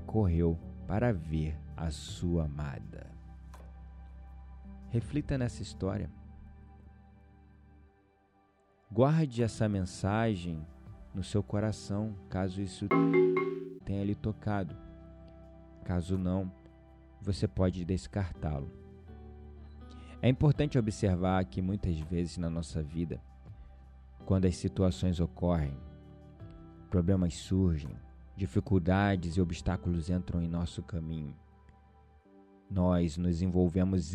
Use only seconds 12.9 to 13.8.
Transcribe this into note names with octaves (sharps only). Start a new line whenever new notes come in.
E3 A#3 C#4 G4
F#4
G4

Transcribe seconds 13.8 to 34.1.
tenha lhe tocado. Caso não, você pode descartá-lo. É importante observar que muitas vezes na nossa vida, quando as situações ocorrem, problemas surgem, dificuldades e obstáculos entram em nosso caminho. Nós nos envolvemos